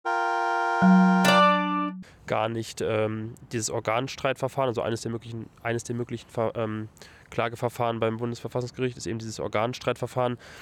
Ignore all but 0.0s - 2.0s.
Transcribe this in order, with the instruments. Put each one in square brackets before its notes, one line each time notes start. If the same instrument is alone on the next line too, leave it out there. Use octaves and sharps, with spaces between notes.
[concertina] F4 A#4 G5
[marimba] F#3
[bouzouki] D4 D5